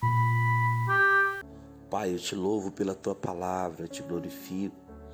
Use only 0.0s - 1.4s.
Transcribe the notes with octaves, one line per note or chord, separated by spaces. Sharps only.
A#2 B5
G4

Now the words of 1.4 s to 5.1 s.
Pai, eu te louvo pela tua palavra, te glorifico